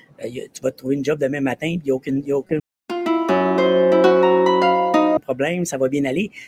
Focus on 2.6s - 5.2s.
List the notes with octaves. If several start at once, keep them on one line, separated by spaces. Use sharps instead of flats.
F4
E4
F#2
C5
E4
F#4
A#5
B5
F5
D#4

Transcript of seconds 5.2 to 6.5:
problème, ça va bien aller.